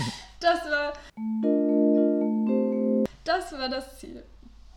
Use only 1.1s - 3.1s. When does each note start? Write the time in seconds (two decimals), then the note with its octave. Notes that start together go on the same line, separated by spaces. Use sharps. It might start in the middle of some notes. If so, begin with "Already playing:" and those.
1.17 A3
1.43 D4 F4 A#4 D#5
1.69 A3
1.95 D4 F4 A#4 D#5
2.21 A3
2.47 C4 G4 C5
2.72 A3